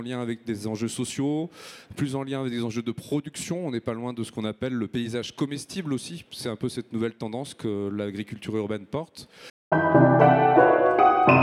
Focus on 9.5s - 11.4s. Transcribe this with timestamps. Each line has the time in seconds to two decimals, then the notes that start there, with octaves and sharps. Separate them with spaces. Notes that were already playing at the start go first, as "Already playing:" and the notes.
9.72 F#2 E3 D#4 B5 G6
9.94 C3 E3 D4
10.19 A4 D5 E5 F#5 G5
10.56 D#4 F#4 B4 C#5 F5
10.98 G4 F#5 D#6
11.27 F#2 C3 D5 C6 D#7 E7